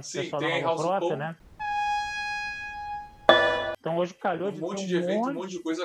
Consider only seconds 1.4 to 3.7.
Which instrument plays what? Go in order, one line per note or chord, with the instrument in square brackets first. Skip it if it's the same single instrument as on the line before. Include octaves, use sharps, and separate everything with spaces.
[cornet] G#5
[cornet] B4 [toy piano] D#5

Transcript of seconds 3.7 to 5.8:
Então hoje calhou Um de monte de um evento, um monte monte de coisa é,